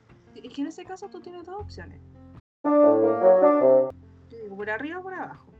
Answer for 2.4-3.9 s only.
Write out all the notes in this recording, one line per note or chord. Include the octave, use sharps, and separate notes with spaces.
D4
A2
A#3
F#3
D4
C3